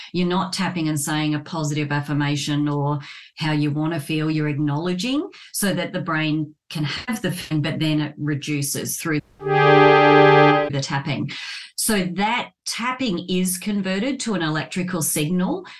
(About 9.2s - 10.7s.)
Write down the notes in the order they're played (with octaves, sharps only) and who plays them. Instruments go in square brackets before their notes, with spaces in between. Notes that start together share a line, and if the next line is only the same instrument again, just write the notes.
[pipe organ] D3 G4 G#4